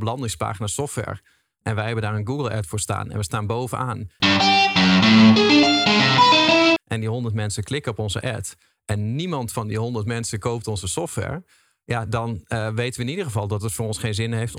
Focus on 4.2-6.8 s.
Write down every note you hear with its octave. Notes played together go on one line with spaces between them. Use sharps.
G2
G4
F#2
A2
G#4
D4
F5
G#3
C3
B4
D#4
E4